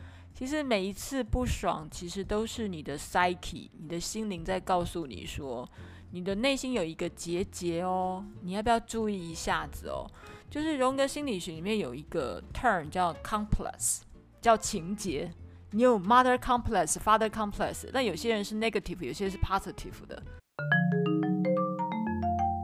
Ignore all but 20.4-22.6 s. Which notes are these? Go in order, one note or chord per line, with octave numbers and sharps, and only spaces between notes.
D3
F3
G#4
D#4
F#3
C5
D6
A#5
A3
F2
F5
G5